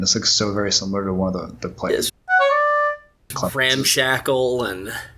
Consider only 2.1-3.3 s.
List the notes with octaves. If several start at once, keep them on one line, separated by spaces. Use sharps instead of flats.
F#5
C#5
D5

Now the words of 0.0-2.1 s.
This looks so very similar to one of the the players.